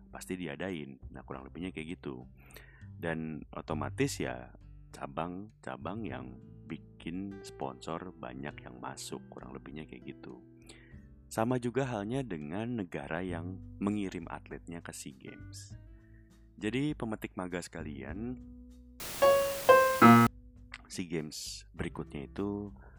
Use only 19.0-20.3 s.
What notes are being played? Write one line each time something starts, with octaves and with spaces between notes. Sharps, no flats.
C#5
C5
A#2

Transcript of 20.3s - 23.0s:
SEA Games berikutnya itu